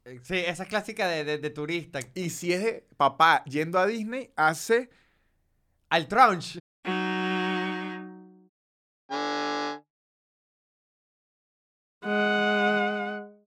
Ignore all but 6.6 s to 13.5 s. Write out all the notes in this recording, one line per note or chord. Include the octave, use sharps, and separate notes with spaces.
F#3 D#4
D3 G#5
G#3 F#5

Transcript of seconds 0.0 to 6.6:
Sí, esa es clásica de, de, de turista. Y si es de papá yendo a Disney, hace, Al trunch.